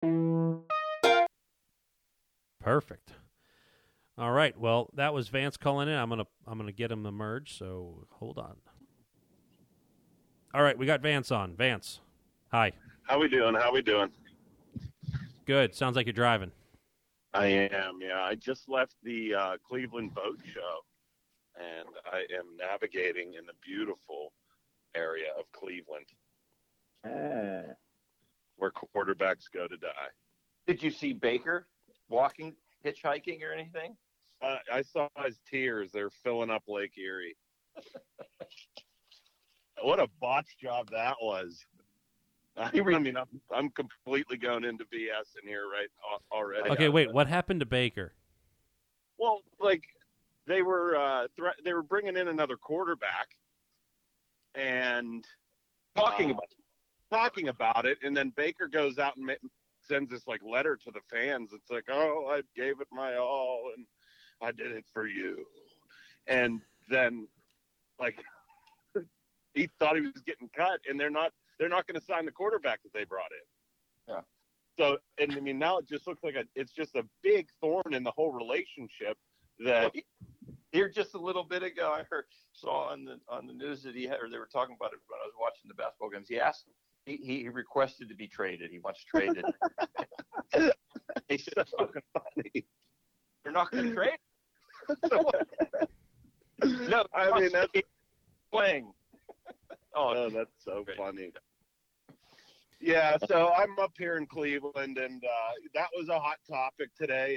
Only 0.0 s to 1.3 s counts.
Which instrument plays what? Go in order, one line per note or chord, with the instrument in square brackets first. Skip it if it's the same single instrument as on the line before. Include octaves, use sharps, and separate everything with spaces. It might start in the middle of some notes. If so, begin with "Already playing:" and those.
[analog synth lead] E3
D#5
[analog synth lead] F4 [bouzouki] A#4 F5 G5